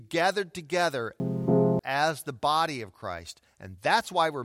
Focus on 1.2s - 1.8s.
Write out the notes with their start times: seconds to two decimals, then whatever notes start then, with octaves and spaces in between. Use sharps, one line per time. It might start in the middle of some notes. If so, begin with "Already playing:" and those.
Already playing: C3 F3 G#3
1.48 C3 F3 G#3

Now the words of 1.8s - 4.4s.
as the body of Christ. And that's why we're